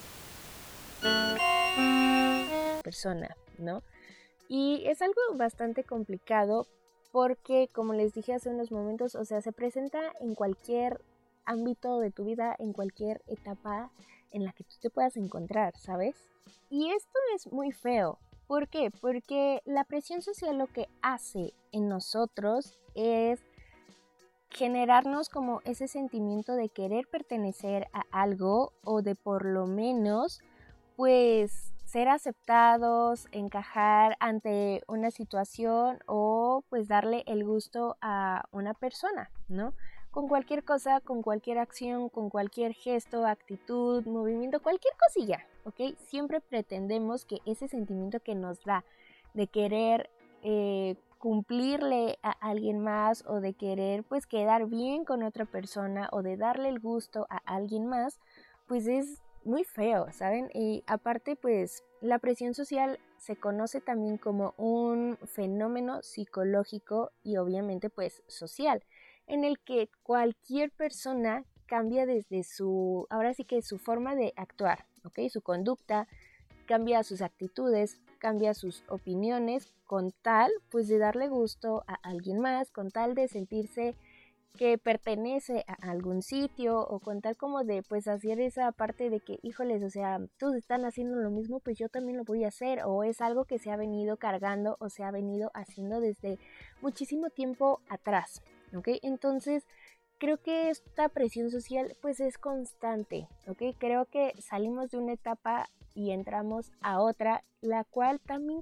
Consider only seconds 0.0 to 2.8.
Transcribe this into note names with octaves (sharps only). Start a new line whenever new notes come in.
F#2 A3 F#6
F#4 F5 C6 F7
C4
D#4